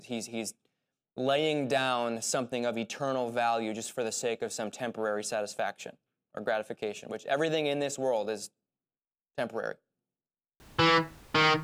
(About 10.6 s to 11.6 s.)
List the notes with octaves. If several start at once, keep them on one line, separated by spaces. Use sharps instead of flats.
E3
D#3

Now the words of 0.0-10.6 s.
He's, he's laying down something of eternal value just for the sake of some temporary satisfaction. or gratification, which everything in this world is temporary.